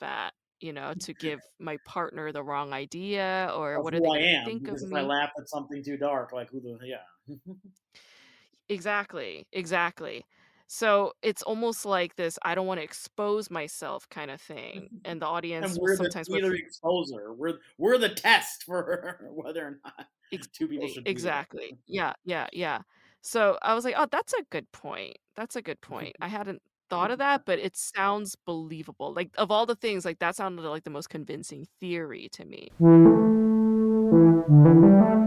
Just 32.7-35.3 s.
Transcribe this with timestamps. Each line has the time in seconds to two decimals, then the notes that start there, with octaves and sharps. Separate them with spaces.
32.79 E3
33.05 A3
34.12 E3
34.47 D3
34.65 E3
34.83 G3
35.00 A3